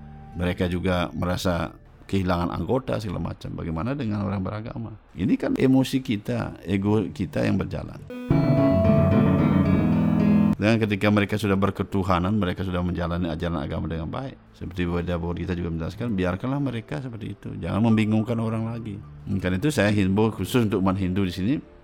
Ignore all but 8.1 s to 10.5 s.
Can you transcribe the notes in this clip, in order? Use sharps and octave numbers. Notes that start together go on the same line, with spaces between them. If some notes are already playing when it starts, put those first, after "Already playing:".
Already playing: B3
C#3 E3 E4
B2 D3
A2 C#3 A3
F#2
E2 G#2 D3
F#2 A2
G#2 B2 D3
F#2 A2
E2 G#2 G#3
F#2
F#2 G#3
A2
E2 G#2
D4
G#3